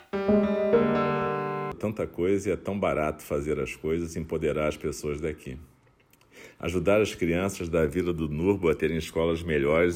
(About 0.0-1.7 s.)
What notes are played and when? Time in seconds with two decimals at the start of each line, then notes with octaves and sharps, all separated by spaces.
0.13 G3
0.28 G#3
0.43 G3
0.73 D3 A#3
0.95 D3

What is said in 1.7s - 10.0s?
tanta coisa e é tão barato fazer as coisas e empoderar as pessoas daqui. Ajudar as crianças da Vila do Nurbo a terem escolas melhores